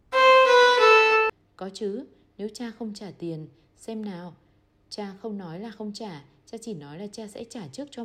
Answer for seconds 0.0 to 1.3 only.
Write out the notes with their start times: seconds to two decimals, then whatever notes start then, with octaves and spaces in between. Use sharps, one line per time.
0.14 C5
0.47 B4
0.79 A4